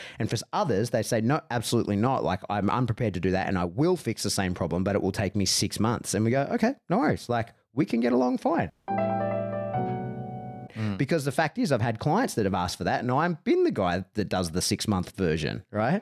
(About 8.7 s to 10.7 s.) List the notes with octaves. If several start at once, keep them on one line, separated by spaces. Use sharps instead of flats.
A2 G3 G5
E5
G5
D5
E5
D5
C2 B2 F#3 A3 F#5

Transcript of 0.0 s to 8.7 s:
and for others, they say no, absolutely not. Like I'm unprepared to do that, and I will fix the same problem, but it will take me six months. And we go, okay, no worries. Like we can get along fine.